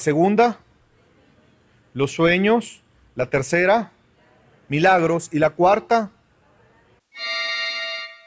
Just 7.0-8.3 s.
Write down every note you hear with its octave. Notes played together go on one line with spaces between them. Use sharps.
E5 D6 F6 A#6 C7 C#7